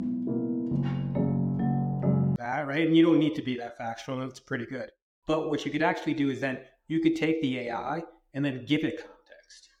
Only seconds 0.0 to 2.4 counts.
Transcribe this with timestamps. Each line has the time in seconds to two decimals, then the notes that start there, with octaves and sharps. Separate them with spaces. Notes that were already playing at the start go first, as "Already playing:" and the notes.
Already playing: B1 B2 G#3 B3 E4
0.27 B2 A#3 E4
0.71 F#1
1.15 F#2 C#3 F#3 A#3
1.59 F#1 F#3 A#3
2.02 F#2 C#3 G#3